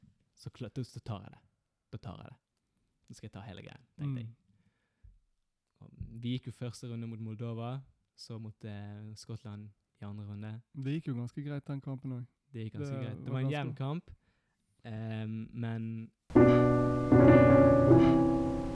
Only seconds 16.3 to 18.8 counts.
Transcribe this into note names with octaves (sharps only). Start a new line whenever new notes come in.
B2 D4
B2 D4
C#4
D4
C#4
C3 E3